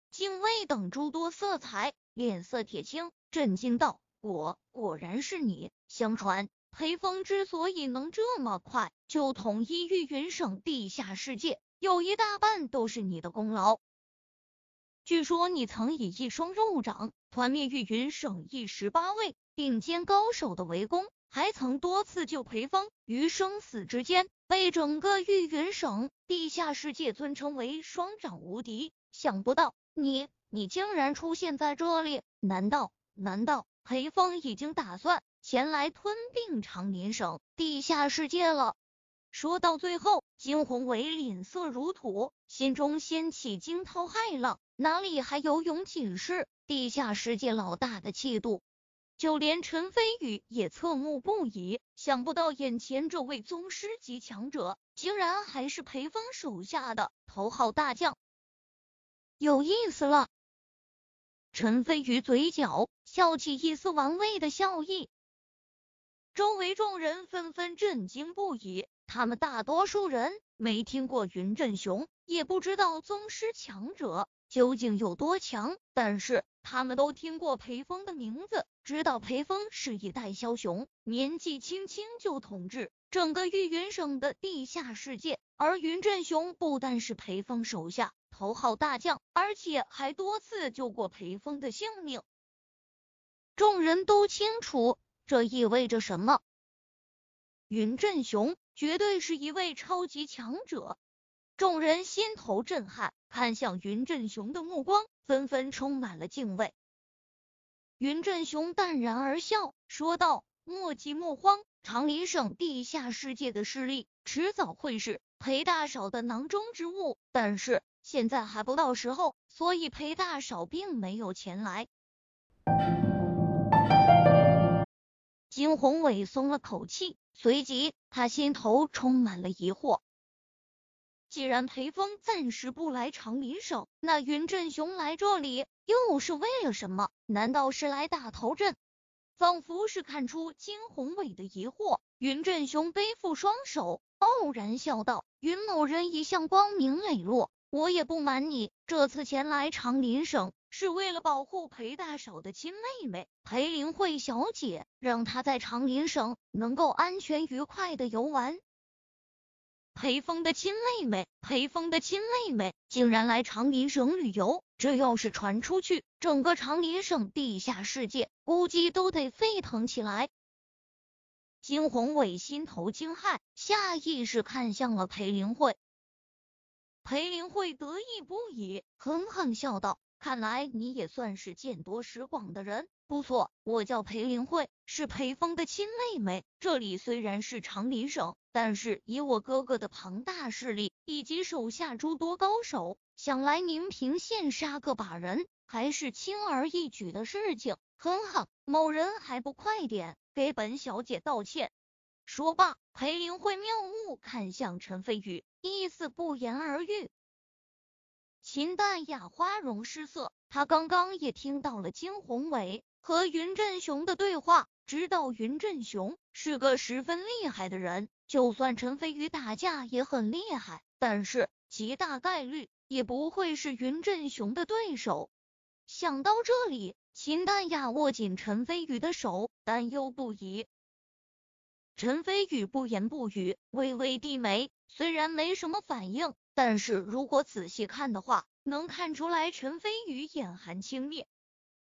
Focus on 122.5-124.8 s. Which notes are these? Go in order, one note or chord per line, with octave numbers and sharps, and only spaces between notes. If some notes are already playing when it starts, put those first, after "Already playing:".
A1 G5
F3
G2
F3
A1
A1
A1 A5
A1 G5
A1 F5
A1 D5
A1
F3